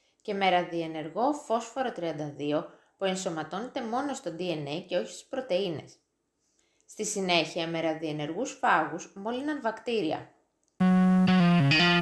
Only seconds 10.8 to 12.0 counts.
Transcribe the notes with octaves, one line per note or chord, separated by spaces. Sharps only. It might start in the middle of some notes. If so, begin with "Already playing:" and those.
Already playing: F#3
F#3
F3
C#3
D#3
F3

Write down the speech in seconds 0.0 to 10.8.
και με ραδιενεργό φόσφορο 32 που ενσωματώνεται μόνο στο DNA και όχι στις πρωτεΐνες. Στη συνέχεια με ραδιενεργούς φάγους μόλυναν βακτήρια.